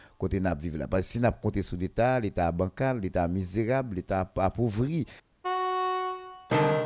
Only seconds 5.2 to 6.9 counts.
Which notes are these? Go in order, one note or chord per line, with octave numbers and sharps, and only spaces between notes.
F#4
C2 D3 D#3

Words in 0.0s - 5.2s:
côté n'a vivre là. Parce que si n'a compté sur l'état l'état bancal l'état misérable l'état appauvri